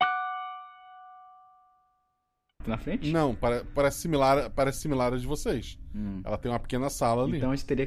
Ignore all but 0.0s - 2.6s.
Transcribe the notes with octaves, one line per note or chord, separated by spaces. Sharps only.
F#5 D6 F#6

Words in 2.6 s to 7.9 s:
na frente? Não, pare- parece similar, parece similar à de vocês. Hum. Ela tem uma pequena sala ali. Então a gente teria